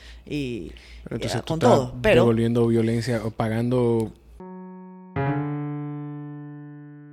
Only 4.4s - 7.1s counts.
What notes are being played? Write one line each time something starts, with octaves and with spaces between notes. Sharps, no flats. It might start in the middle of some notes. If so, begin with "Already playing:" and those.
Already playing: F#3
C#3
D3